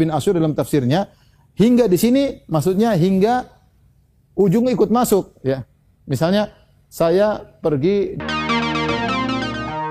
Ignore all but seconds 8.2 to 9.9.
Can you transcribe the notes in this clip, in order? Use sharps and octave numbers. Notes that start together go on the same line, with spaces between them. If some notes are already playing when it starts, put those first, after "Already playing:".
Already playing: D#2 D#3
D#4
A#3
A#3
A#3
C2 A#2 A#3
C4
C4
D#4
D#4
D#3